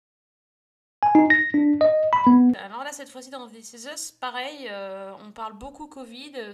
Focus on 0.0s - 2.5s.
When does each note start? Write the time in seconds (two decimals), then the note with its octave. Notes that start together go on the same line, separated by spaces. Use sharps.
1.03 G#5
1.15 D#4
1.30 A#6
1.54 D4
1.81 D#5
2.13 B5
2.27 B3